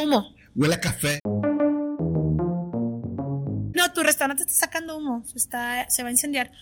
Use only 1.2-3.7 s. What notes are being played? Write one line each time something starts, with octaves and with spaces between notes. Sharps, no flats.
G#2
D4
D4
E2
D#2
F3
A#2
F#1
C#3
G#1